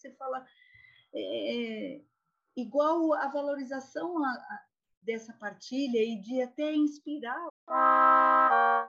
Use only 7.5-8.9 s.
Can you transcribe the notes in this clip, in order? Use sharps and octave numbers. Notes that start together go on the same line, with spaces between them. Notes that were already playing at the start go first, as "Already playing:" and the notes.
C4 E4 D#5
A#3 C#5 G5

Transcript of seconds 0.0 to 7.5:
você fala. É, igual a valorização dessa partilha e de até inspirar